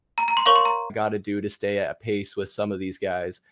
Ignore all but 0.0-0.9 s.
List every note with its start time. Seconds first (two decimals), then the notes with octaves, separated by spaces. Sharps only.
0.18 A#5
0.28 A#5
0.37 C6
0.46 A#4 C#5 F5 C#6
0.56 C6
0.65 A#5